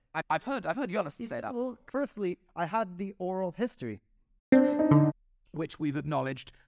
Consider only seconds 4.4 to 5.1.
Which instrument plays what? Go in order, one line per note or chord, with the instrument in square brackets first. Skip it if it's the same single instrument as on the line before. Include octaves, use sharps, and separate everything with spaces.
[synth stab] C4 [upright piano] D4
[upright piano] D#4
[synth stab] D3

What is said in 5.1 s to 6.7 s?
which we've acknowledged